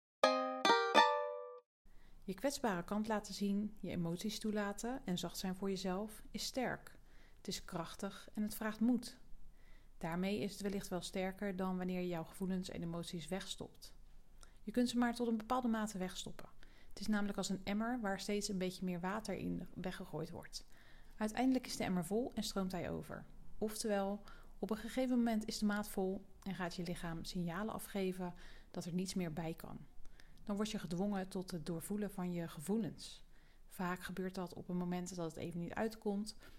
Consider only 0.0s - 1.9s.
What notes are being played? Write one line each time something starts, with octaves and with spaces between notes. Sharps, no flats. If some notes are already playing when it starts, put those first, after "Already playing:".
C4 D#5 G#5
G4 A#4
B4 D5 A5 A#5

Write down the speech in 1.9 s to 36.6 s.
Je kwetsbare kant laten zien, je emoties toelaten en zacht zijn voor jezelf is sterk. Het is krachtig en het vraagt moed. Daarmee is het wellicht wel sterker dan wanneer je jouw gevoelens en emoties wegstopt. Je kunt ze maar tot een bepaalde mate wegstoppen. Het is namelijk als een emmer waar steeds een beetje meer water in weggegooid wordt. Uiteindelijk is de emmer vol en stroomt hij over. Oftewel, op een gegeven moment is de maat vol en gaat je lichaam signalen afgeven dat er niets meer bij kan. Dan word je gedwongen tot het doorvoelen van je gevoelens. Vaak gebeurt dat op een moment dat het even niet uitkomt